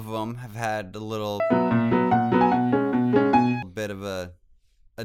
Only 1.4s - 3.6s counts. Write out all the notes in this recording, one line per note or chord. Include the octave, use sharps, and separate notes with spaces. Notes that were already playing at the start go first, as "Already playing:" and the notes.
Already playing: E5
F#3 B3
A#2
F#3 B3
A#2 F#5
F#3 B3
G#5
B2 F#5
G#3 C#4
B2
G#3 C#4
B2 G#5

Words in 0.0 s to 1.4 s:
of them have had a little